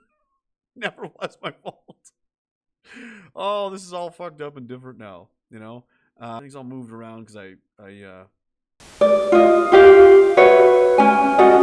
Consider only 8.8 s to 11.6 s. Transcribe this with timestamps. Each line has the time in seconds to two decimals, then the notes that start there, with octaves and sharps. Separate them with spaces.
9.01 D5
9.32 F4 D#5
9.72 F4 G4 F5
10.37 F#4 B4 C#5 E5
10.98 C#4 G#5
11.38 C#4 F#4 A4 D#5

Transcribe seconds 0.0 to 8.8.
Never was my fault. Oh, this is all fucked up and different now. You know, uh, things all moved around because I I uh,